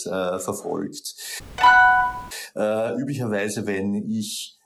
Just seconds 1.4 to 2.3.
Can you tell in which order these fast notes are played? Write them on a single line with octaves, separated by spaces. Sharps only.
F#5 A5 B5 F#6